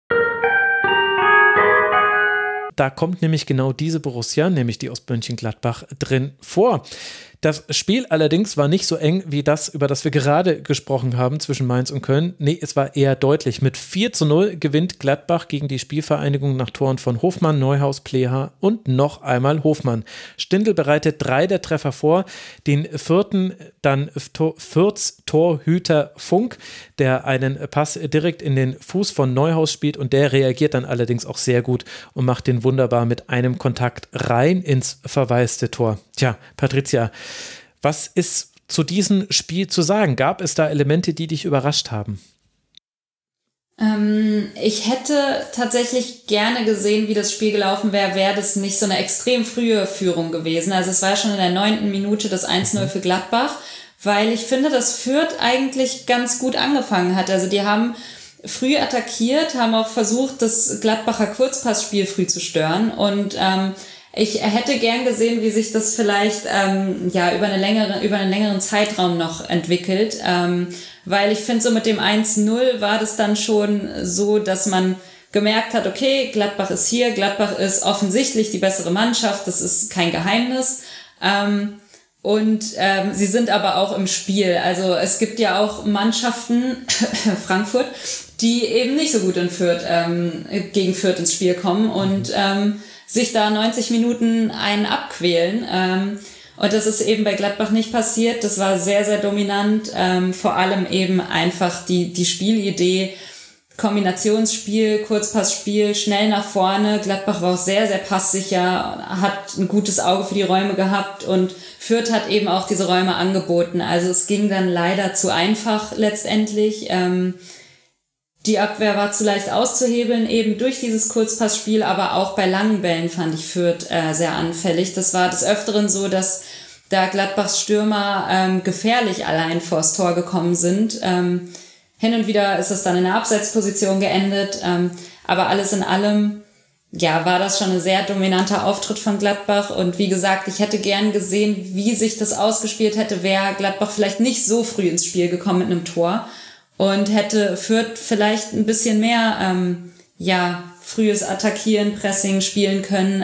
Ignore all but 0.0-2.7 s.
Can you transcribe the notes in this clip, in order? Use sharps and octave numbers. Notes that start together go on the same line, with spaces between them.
A#4
G5
G4 A#5
F#4 G#4
G#4 B4 D#5 C6 D6
G#4 F#5